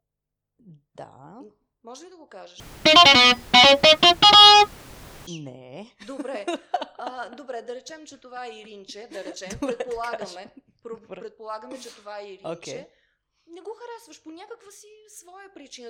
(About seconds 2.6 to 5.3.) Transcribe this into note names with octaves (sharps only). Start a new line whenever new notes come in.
D#4
F4
C#4
B3
B3
C#4
D#4
F4
G#4
G#4